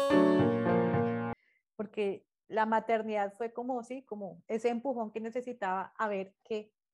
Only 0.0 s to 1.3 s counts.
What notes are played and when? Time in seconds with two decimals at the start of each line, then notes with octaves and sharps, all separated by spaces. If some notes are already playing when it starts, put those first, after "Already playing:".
Already playing: C#4
0.10 F#3 A3 D4
0.39 A#2
0.66 F3 A#3
0.93 A#2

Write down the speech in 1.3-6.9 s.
porque la maternidad fue como, sí, como ese empujón que necesitaba a ver que